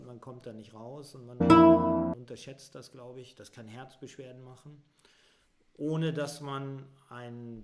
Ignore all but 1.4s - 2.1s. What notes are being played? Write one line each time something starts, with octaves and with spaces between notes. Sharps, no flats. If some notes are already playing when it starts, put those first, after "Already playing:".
Already playing: F2 E3 A#3 D4
E4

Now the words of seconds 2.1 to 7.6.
unterschätzt das, glaube ich. Das kann Herzbeschwerden machen, ohne dass man einen